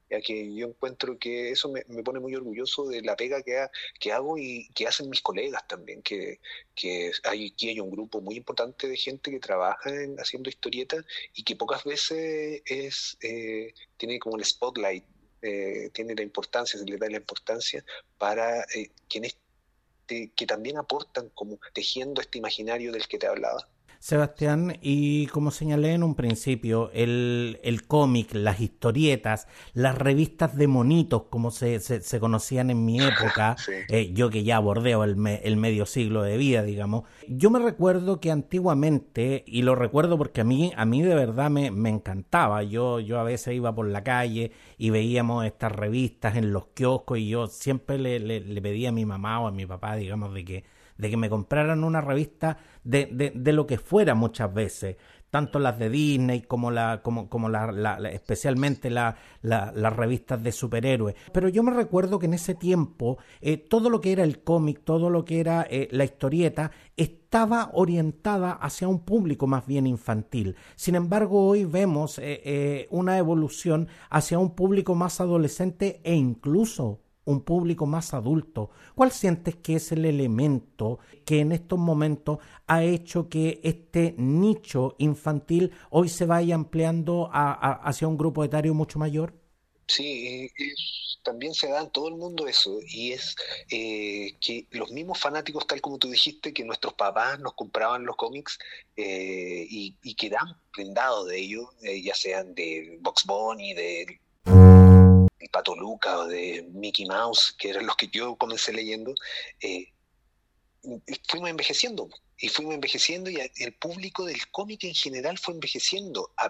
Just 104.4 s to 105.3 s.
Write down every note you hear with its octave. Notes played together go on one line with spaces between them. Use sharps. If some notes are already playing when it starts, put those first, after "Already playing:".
F#2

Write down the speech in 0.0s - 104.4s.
que yo encuentro que eso me, pone muy orgulloso de la pega que, que hago y que hacen mis colegas también, que, que aquí hay un grupo muy importante de gente que trabaja en, haciendo historietas y que pocas veces es eh, tiene como el spotlight, eh, tiene la importancia, se le da la importancia para eh, quienes que también aportan como tejiendo este imaginario del que te hablaba. Sebastián, y como señalé en un principio, el, el cómic, las historietas, las revistas de monitos, como se, se, conocían en mi época, eh, yo que ya bordeo el, el, medio siglo de vida, digamos, yo me recuerdo que antiguamente, y lo recuerdo porque a mí, a mí de verdad me, me encantaba, yo, yo a veces iba por la calle y veíamos estas revistas en los kioscos y yo siempre le, le, le pedía a mi mamá o a mi papá, digamos, de que de que me compraran una revista de, de, de lo que fuera muchas veces, tanto las de Disney como la, como, como la, la, especialmente la, las revistas de superhéroes. Pero yo me recuerdo que en ese tiempo eh, todo lo que era el cómic, todo lo que era eh, la historieta, estaba orientada hacia un público más bien infantil. Sin embargo, hoy vemos eh, una evolución hacia un público más adolescente e incluso un público más adulto, ¿cuál sientes que es el elemento que en estos momentos ha hecho que este nicho infantil hoy se vaya ampliando hacia un grupo etario mucho mayor? Sí, también se da en todo el mundo eso, y es eh, que los mismos fanáticos, tal como tú dijiste, que nuestros papás nos compraban los cómics eh, y, y quedan prendados de ellos, eh, ya sean de Box Bunny, de